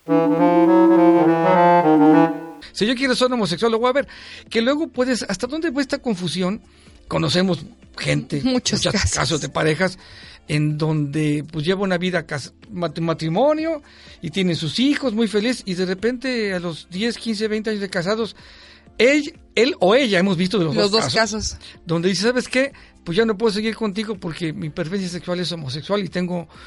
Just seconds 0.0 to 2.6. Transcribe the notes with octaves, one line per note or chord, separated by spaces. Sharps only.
E3 D4
D4
E3
F3 D4
E4
F#3
F#3
F3
D#3
E3
F#3
F3
D#3 D#4
D#3 D4
D#4
E3 D4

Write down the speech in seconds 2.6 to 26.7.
Si yo quiero ser homosexual, lo voy a ver. Que luego puedes, ¿hasta dónde va esta confusión? Conocemos gente, muchos, muchos casos. casos de parejas en donde pues lleva una vida matrimonio y tiene sus hijos muy feliz y de repente a los 10, 15, 20 años de casados, él, él o ella, hemos visto los, los dos, dos casos, casos, donde dice, ¿sabes qué? Pues ya no puedo seguir contigo porque mi preferencia sexual es homosexual y tengo